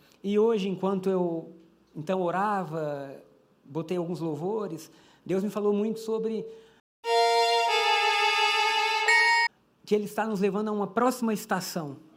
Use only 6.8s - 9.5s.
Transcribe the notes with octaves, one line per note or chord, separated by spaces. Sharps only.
A#4 F5
G#4 A4
A#5 A#6 C#7